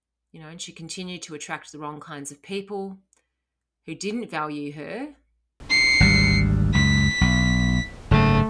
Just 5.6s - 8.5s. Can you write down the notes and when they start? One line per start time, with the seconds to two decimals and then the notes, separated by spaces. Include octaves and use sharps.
5.70 C7 C#7
6.00 G#1 D2 G3
6.74 C#2 F#2 B6
7.21 B1
8.11 F#1 G#2 C#3 A3